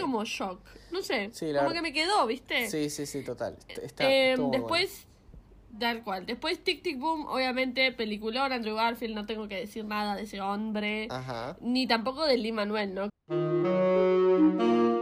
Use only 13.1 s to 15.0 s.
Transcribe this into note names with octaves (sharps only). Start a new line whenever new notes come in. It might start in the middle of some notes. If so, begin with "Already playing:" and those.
D#3 F4
F#3
G#4
F#4
D#4
A#3 F4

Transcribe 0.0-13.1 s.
como shock. No sé. Sí, la como verdad- que me quedó, ¿viste? Sí, sí, sí, total. Est- Está, Eh, después, tal cual. Después, Tic Tic Boom, obviamente, peliculón. Andrew Garfield, no tengo que decir nada de ese hombre. Ajá. Ni tampoco de Lee Manuel, ¿no?